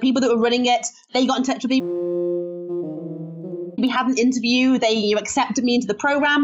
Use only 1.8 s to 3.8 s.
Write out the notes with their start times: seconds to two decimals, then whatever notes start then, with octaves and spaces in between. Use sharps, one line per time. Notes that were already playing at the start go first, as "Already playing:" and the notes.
Already playing: F3
2.68 F3
2.83 D#3
2.96 E3
3.43 F#3
3.51 F3